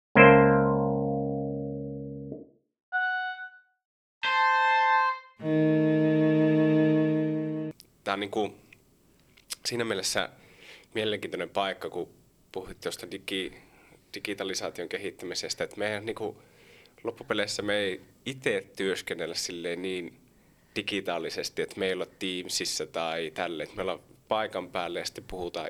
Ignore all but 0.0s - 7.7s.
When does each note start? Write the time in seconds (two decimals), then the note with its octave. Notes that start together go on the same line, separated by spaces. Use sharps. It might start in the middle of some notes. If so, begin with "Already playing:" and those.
0.15 C#2 A#3 C5 E5 G5 A5
2.93 F#5
4.25 C5 A5
5.42 D#3 A3